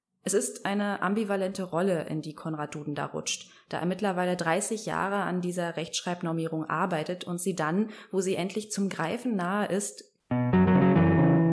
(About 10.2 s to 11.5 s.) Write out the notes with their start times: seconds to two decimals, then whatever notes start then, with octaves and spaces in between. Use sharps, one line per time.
10.31 B2
10.53 F#2 F#3
10.67 F#3
10.75 C#3
10.81 F#3
10.96 F#2 E3
11.18 C#3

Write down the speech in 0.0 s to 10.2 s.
Es ist eine ambivalente Rolle, in die Konrad Duden da rutscht, da er mittlerweile 30 Jahre an dieser Rechtschreibnormierung arbeitet und sie dann, wo sie endlich zum Greifen nahe ist,